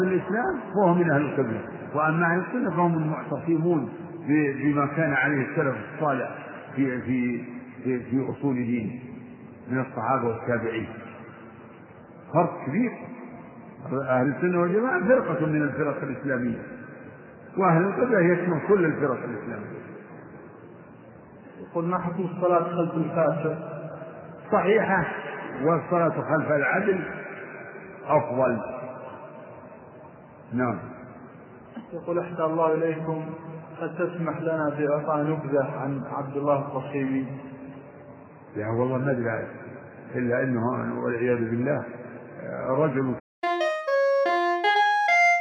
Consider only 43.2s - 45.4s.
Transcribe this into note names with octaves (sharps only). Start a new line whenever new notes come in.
F4
D#5
C#5
F4
G#4
G#5
F5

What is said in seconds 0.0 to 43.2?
الإسلام فهو من أهل القبلة. وأما أهل السنة فهم المعتصمون بما كان عليه السلف الصالح. في في في, في أصول دينه من الصحابة والتابعين. فرق كبير. أهل السنة والجماعة فرقة من الفرق الإسلامية وأهل القبلة يشمل كل الفرق الإسلامية. يقول ما حكم الصلاة خلف الفاسق صحيحة والصلاة خلف العدل أفضل. نعم. يقول أحسن الله إليكم. هل تسمح لنا بإعطاء نبذة عن عبد الله القصيمي؟ لا والله ما أدري إلا أنه والعياذ بالله رجل